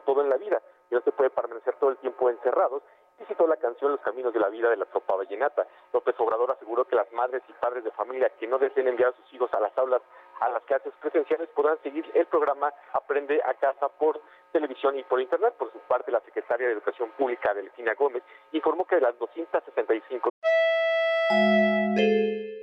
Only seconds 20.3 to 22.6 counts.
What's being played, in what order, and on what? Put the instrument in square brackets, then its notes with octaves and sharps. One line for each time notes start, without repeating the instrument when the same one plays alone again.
[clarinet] E5
[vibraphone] G#3 F#4 F5 [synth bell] G#5
[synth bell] G#4 A4 C5